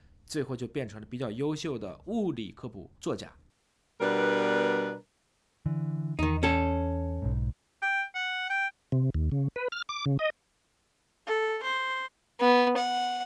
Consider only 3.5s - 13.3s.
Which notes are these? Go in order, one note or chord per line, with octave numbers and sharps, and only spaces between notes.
B2 G3 B3 D4 A#4 B4
D3 E3
E2 D#3 D#4
C#4 A4
B1 G#2
G5
F#5
G5
C3
D#2
C#3
B4
F6
D6
C#3
D#5
A4
C5
B3
F#5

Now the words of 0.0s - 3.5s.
最后就变成了比较优秀的物理科普作家。